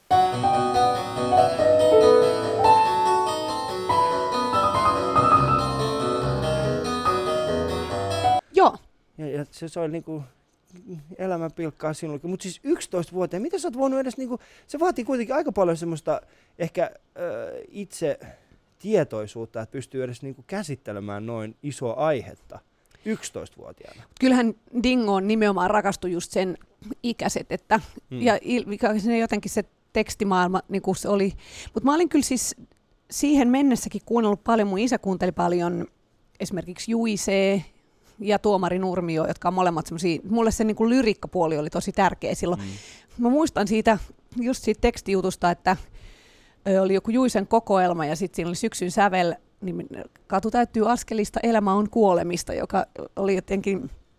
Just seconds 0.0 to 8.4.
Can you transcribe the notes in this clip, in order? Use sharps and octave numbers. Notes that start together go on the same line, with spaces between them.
F#3 F#5
B2
G5
B2
B3 F#5
F#3
B2
F#5
E3 E5
G2 D#5
D#4 B4
A4
B3 B4
E3
G2
G5
C4 A5
F#3
F#4
D#4
C4
F#3
E3 B5
F#2
B3
G3 E6
D#6
E3 C6
D#6
F#2
B2 D#6
E6
D#6
C2
E6
C4
A3
B2
C2
D#3
E2
B3
F#3 D#6
D#3
E2
F#3
G2
E4
F#5